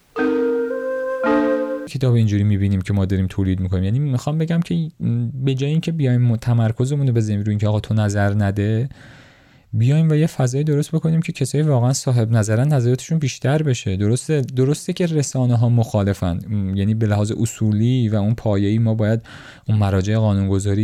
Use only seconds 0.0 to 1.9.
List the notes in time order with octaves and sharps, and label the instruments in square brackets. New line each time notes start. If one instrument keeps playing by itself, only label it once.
[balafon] C4 D#4 A4 [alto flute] A#4
[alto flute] C5
[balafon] A#3 D4 A4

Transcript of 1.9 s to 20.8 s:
کتاب اینجوری می‌بینیم که ما داریم تولید می‌کنیم. یعنی می‌خوام بگم که به جای اینکه بیایم تمرکزمون رو بزنیم روی اینکه آقا تو نظر نده بیایم و یه فضایی درست بکنیم که کسایی واقعا صاحب نظرن نظراتشون بیشتر بشه. درسته درسته که رسانه ها مخالفن یعنی به لحاظ اصولی و اون پایه‌ای ما باید اون مراجع قانونگذاری